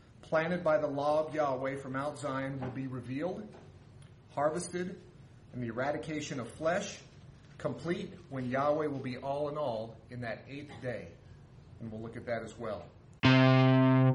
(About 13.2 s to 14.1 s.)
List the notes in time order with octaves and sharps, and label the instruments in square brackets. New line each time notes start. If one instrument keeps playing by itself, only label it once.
[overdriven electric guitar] C3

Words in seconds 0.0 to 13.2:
planted by the law of Yahweh from Mount Zion will be revealed, harvested, and the eradication of flesh complete when Yahweh will be all in all in that eighth day. And we'll look at that as well.